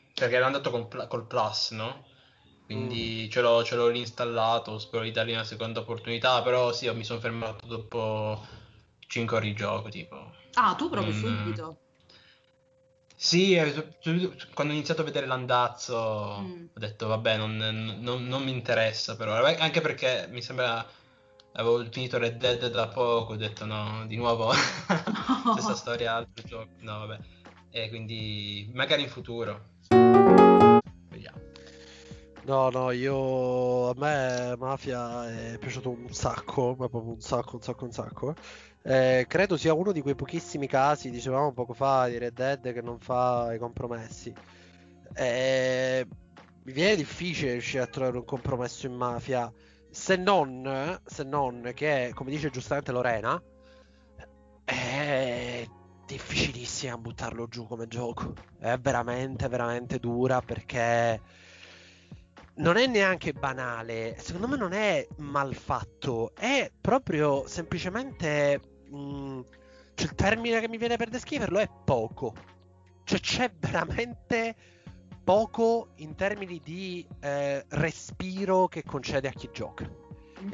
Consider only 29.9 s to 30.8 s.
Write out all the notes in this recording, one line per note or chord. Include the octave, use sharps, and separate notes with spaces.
A#2 F#4
G4
F#3 A#3 C#4
G#4
A#2 G#4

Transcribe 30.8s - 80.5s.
vediamo. No, no, io a me Mafia è piaciuto un sacco, ma proprio un sacco, un sacco, un sacco. Eh, credo sia uno di quei pochissimi casi, dicevamo poco fa, di Red Dead che non fa i compromessi. Eh, mi viene difficile riuscire a trovare un compromesso in Mafia, se non, se non che, come dice giustamente Lorena, è difficilissima buttarlo giù come gioco. È veramente, veramente dura perché non è neanche banale, secondo me non è mal fatto, è proprio semplicemente Mm, cioè, il termine che mi viene per descriverlo è poco. Cioè c'è veramente poco in termini di eh, respiro che concede a chi gioca. Mm-hmm.